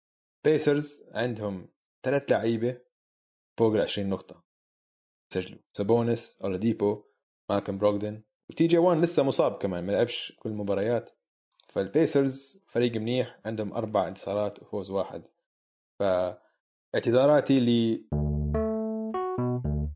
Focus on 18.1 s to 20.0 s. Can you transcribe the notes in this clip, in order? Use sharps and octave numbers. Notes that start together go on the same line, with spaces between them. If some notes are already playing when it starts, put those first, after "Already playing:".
D2
A3
F#4
B2
D2